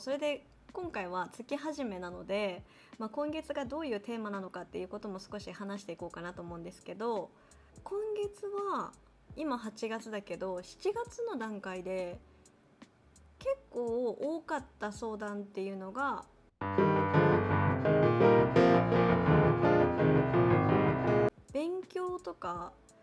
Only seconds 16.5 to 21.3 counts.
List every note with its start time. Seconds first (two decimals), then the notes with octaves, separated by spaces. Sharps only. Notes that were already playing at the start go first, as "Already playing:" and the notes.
16.61 G2
16.78 D#3 G3
16.96 G2
17.14 D3 F3 G#3
17.32 G1
17.50 G2 D3
17.67 C3
17.85 D#3 G#3
18.03 A#2
18.20 G3 A#3 D#4 A#4
18.38 C2
18.56 C3 F3 A#3
18.74 A#1
18.92 A#2 F3 A#3
19.09 F1
19.26 D#2 D3 F3 G#3
19.44 A#2
19.62 F3 G#3 D4 F4
19.80 F2
19.98 C3 D#3 G#3
20.15 C2
20.33 A#2 F3
20.50 G#1
20.69 G#2 G3
20.86 C2
21.04 A#2 G#3